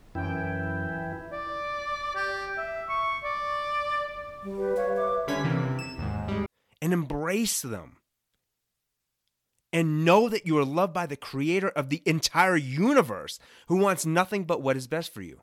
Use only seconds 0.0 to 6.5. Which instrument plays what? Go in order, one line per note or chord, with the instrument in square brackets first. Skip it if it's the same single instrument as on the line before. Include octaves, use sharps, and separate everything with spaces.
[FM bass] F#2 [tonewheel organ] E3 E4 [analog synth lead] G5
[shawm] D5
G4
E5
C#6
D5
[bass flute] G3
[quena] G4 [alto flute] B4
[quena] C#5 [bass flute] F5
[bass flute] E5 [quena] D6
[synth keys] D3 G3 C#4 G#6 B6
C3 E3 A#3
C3
E7
D#2 G#2
G3 G#3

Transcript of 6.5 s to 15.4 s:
and embrace them and know that you are loved by the creator of the entire universe who wants nothing but what is best for you.